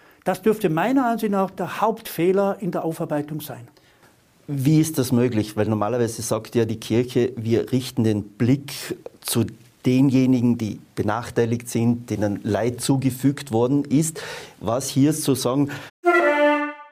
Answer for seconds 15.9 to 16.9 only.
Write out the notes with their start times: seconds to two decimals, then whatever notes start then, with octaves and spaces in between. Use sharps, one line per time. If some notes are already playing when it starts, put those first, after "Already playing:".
16.04 F4
16.12 E5
16.21 D4